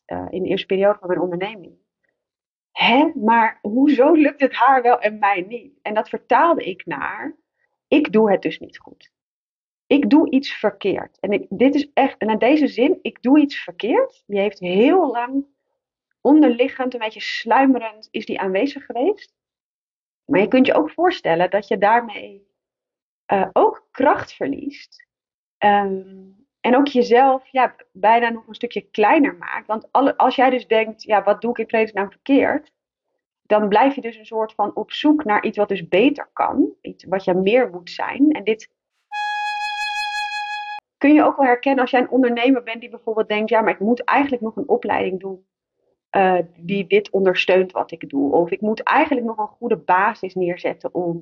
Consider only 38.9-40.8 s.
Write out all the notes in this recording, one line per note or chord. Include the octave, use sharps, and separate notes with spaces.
G#5